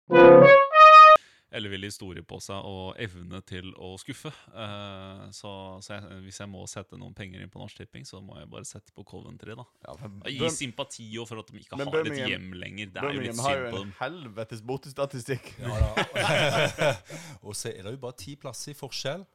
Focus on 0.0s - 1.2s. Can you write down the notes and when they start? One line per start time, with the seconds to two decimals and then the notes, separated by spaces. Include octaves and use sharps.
0.11 C#3 F3 B3 B4
0.41 C#5
0.72 D#5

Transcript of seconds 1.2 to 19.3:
ellevill historie på seg og evne til å skuffe. Uh, så så jeg, hvis jeg må sette noen penger inn på Norsk Tipping, så må jeg bare sette på Coventry. da Ja, for Gi sympati og for at de ikke har har et hjem lenger. Det er jo litt Birmingham har jo en dem. helvetes bortestatistikk. Ja, da. og så er det jo bare ti plasser i forskjell.